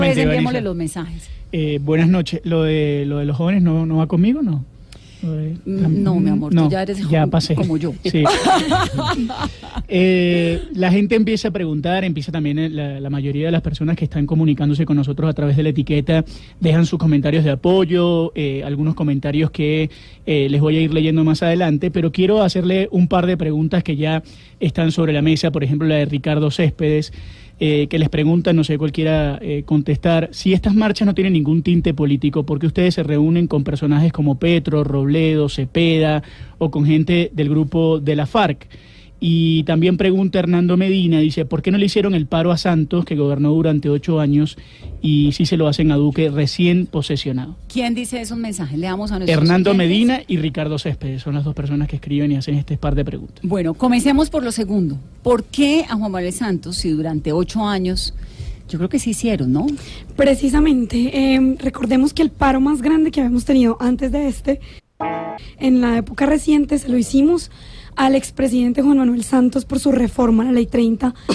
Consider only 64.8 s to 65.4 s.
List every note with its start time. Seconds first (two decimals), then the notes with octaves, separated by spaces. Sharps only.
65.00 E3 A3 D#4 G#5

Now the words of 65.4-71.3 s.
en la época reciente, se lo hicimos al expresidente Juan Manuel Santos por su reforma a la ley 30